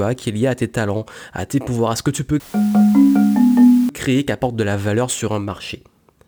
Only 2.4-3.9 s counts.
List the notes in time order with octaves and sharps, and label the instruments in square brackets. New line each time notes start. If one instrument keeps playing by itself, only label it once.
[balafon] G#3
G#3
C#4
G#3
B3
B3